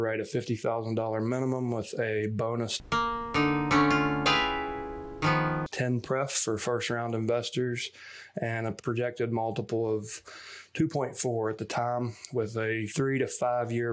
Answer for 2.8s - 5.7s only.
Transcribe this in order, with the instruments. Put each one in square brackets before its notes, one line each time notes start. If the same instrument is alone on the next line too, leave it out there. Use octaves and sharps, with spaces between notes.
[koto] A#3
D3 D#4
D3 A3 C#4
F4
E4 F4 G#4 B4 F5 G5
D#3 F3 B3